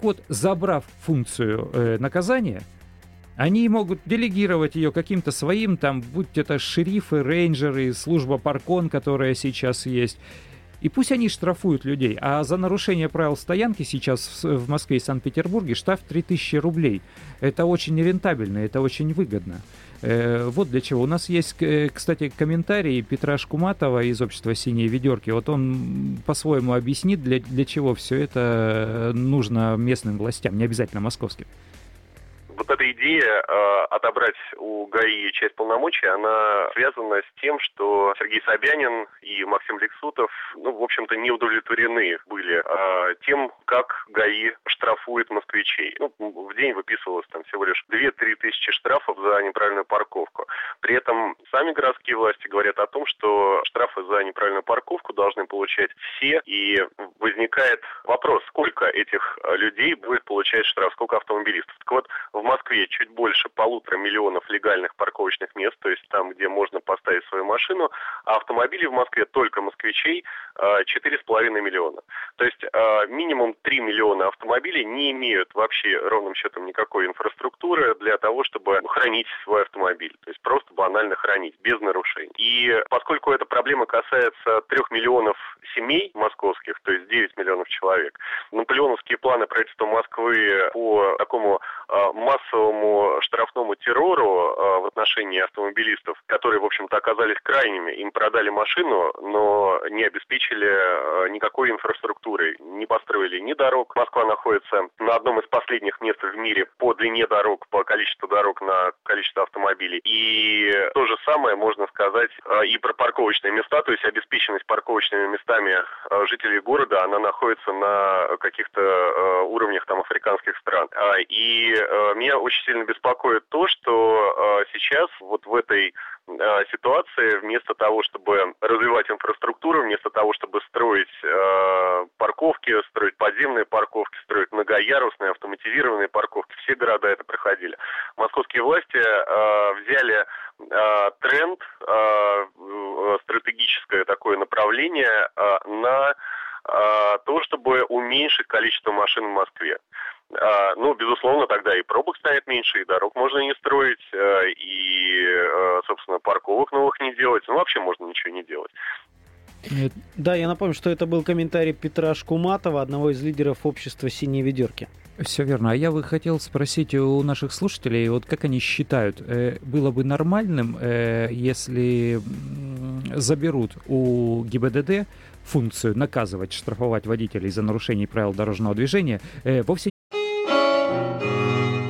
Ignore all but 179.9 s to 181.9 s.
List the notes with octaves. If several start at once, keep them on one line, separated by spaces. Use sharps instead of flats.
G#4
C#4 E4 D5
F2 B2
G#2 B2 G#4